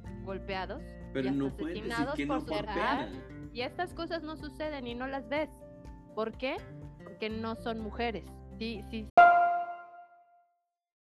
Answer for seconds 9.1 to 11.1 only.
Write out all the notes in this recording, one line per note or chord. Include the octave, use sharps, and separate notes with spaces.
F5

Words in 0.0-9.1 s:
golpeados Pero y no asesinados que por no por ser- Ah, pena. y estas cosas no suceden y no las ves. ¿Por qué? Porque porque no son mujeres. ¿Sí, sí,